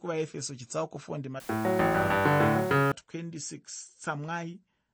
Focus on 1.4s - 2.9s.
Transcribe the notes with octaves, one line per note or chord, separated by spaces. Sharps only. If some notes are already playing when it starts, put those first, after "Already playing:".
A2
F#3
A1
G2
G2
D3
A2
F#3
C#3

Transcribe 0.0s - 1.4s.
kuvaefeso chitsauko 4 ndima